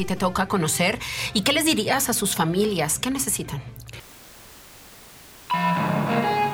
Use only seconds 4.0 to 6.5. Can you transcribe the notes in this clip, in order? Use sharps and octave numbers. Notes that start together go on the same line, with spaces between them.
F3 B5
D2 G#2
C#2 A#3
G#4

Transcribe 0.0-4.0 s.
ti te toca conocer y qué les dirías a sus familias, qué necesitan.